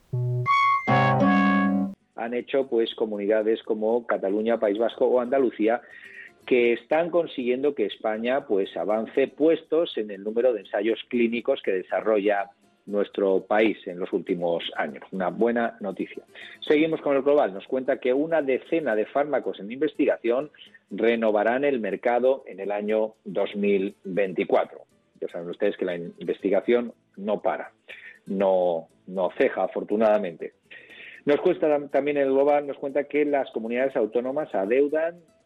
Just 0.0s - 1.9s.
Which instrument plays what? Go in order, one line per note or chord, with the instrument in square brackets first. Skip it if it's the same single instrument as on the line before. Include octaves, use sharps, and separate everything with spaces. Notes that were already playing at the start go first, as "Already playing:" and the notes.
[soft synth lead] B2
[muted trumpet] C#6 [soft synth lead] C7
[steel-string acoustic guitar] G#2 C3 [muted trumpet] C#5
[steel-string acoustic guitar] G#2 C#4 [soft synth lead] G3 [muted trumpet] C#5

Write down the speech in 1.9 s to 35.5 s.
han hecho pues comunidades como Cataluña, País Vasco o Andalucía que están consiguiendo que España pues avance puestos en el número de ensayos clínicos que desarrolla nuestro país en los últimos años. Una buena noticia. Seguimos con el global. Nos cuenta que una decena de fármacos en investigación renovarán el mercado en el año 2024. Ya saben ustedes que la investigación no para, no, no ceja, afortunadamente. Nos cuesta también el global, nos cuenta que las comunidades autónomas adeudan